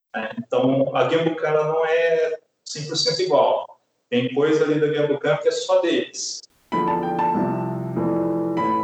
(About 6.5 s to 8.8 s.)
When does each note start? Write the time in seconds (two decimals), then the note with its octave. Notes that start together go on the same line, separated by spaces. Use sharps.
6.72 E2 D3 F3 B5
6.88 A5
7.03 G5
7.19 A5
7.34 C2 C3 F3
7.95 F1 F2 E3
8.57 A1 A2 E3 B5